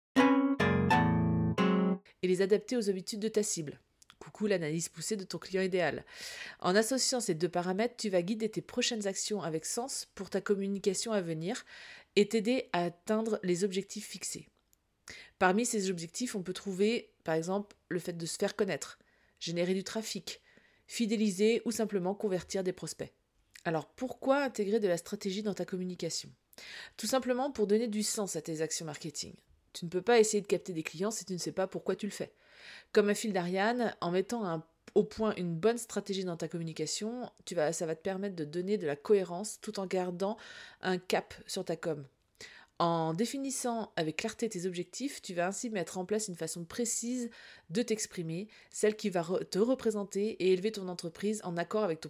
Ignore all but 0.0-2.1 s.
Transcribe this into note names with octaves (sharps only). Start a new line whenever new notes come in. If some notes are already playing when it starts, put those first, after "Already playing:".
C4 C#4 B4 G#5
C#2 F#2 A#3 G#4 D5
E2 A2 F#5 A5
F#3 G#3 C4